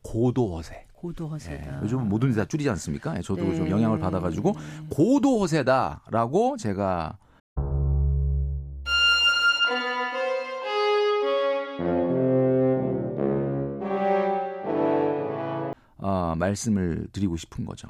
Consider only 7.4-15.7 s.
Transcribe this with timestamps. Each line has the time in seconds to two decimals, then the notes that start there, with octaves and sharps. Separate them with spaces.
7.57 C#2
8.87 F6
9.67 B3
10.15 C5
10.64 G#4
11.23 C#4
11.79 F2
12.09 C3
12.76 D#1
13.17 C#2
13.80 F#3 G3 G4
14.63 G2 B2 D3 E3 A3 E4
15.15 A2 C#3 E3